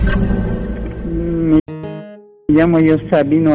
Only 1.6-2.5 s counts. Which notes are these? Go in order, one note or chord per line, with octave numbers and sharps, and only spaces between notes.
D#3
G#3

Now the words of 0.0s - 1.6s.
Me